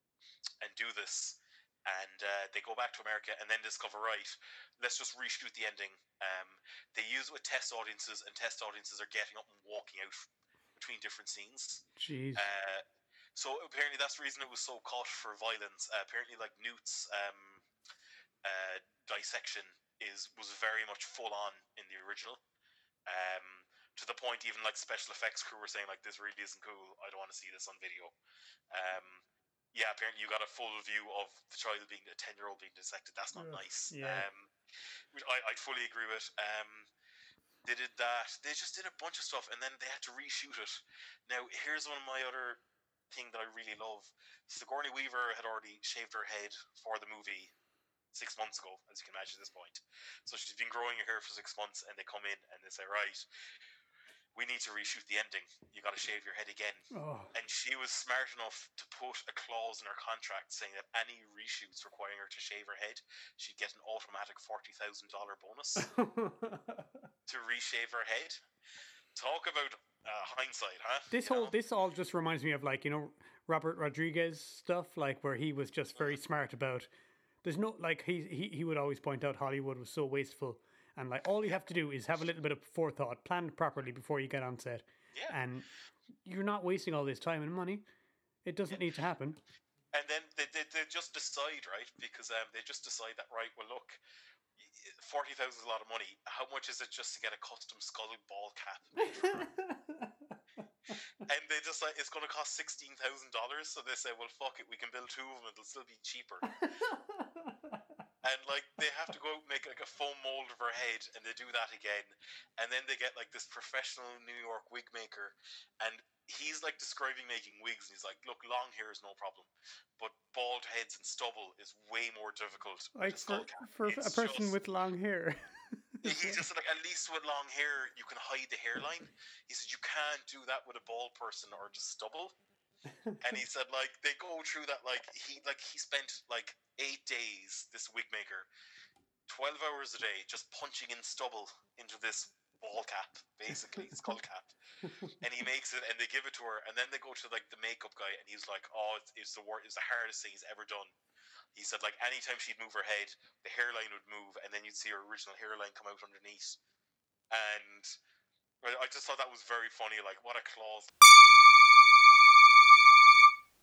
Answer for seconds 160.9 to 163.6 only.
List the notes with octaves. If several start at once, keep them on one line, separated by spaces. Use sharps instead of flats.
D6 C#7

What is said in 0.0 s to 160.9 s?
and do this. And uh, they go back to America and then discover, right, let's just reshoot the ending. Um, they use it with test audiences, and test audiences are getting up and walking out between different scenes. Jeez. Uh, so apparently that's the reason it was so caught for violence. Uh, apparently, like Newt's um, uh, dissection is was very much full on in the original. Um, to the point, even like special effects crew were saying like this really isn't cool. I don't want to see this on video. Um, yeah, apparently you got a full view of the child being a ten year old being dissected. That's not nice. yeah. Um, which I I fully agree with. Um, they did that. They just did a bunch of stuff, and then they had to reshoot it. Now, here's one of my other thing that I really love. Sigourney Weaver had already shaved her head for the movie six months ago, as you can imagine at this point. So she's been growing her hair for six months, and they come in and they say, right, we need to reshoot the ending. You got to shave your head again. oh. And she was smart enough to put a clause in her contract saying that any reshoots requiring her to shave her head, she'd get an automatic forty thousand dollar bonus to reshave her head. Talk about uh, hindsight, huh? this You whole know? this all just reminds me of like you know Robert Rodriguez stuff, like where he was just very smart about. There's no like he he he would always point out Hollywood was so wasteful, and like all you have to do is have a little bit of forethought, plan it properly before you get on set, Yeah. and you're not wasting all this time and money. It doesn't need to happen. and then they, they, they just decide, right? Because um, they just decide that, right? Well, look, forty thousand is a lot of money. How much is it just to get a custom skull ball cap? and they just like it's going to cost sixteen thousand dollars. So they say, well, fuck it, we can build two of them; it'll still be cheaper. and like they have to go out and make like a foam mold of her head, and they do that again, and then they get like this professional New York wig maker, and he's like describing making wigs, and he's like, look, long hair is no problem, but bald heads and stubble is way more difficult. with Like a for, for a person just- with long hair. he just said like at least with long hair you can hide the hairline. He said you can't do that with a bald person or just stubble. and he said like they go through that like he like he spent like eight days this wig maker, twelve hours a day just punching in stubble into this ball cap, basically skull cap, and he makes it and they give it to her and then they go to like the makeup guy and he's like oh it's, it's the wor- it's the hardest thing he's ever done. He said like anytime she'd move her head, the hairline would move, and then you'd see her original hairline come out underneath. And I I just thought that was very funny. Like, what a clause!